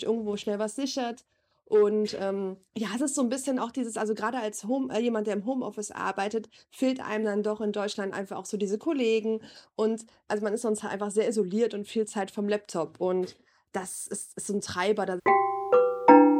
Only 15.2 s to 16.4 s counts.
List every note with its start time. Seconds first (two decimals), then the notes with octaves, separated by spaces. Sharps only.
15.26 F#4 G4 G5
15.72 B4 D6
16.08 D4 E4 B4 G5 A#5